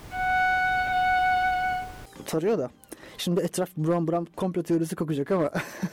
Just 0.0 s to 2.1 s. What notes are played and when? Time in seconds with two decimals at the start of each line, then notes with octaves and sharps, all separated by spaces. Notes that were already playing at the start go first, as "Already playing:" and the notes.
0.16 F#5
0.92 F#5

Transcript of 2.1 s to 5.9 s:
tarıyor da. Şimdi etraf buram buram komplo teorisi kokacak ama